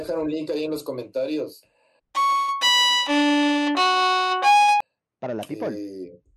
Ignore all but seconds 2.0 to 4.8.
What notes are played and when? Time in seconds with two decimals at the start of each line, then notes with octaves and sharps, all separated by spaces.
2.15 C#6
2.62 B5
3.09 D4
3.77 F#4
4.43 G#5